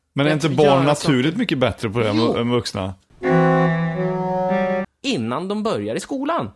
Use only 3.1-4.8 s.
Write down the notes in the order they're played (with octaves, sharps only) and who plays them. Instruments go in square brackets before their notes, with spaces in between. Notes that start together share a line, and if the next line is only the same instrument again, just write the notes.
[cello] E3 [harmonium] C4 F#4
[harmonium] F#3
[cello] G3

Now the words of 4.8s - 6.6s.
Innan de börjar i skolan.